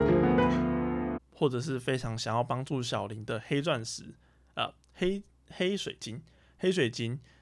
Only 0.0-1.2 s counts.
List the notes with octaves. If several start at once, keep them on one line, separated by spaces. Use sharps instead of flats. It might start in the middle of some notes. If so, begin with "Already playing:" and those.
Already playing: D2 G#4 A#4
F3
B3
B4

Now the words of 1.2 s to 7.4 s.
或者是非常想要帮助小林的黑钻石啊，黑黑水晶，黑水晶